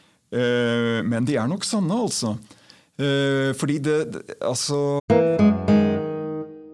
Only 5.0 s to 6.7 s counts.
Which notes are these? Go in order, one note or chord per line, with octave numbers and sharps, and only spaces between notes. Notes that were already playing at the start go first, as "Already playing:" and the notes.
E3 A#3
F#2 G#3
D#3 G#3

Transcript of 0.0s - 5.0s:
Men de er nok sanne, altså. Eh, fordi det, altså,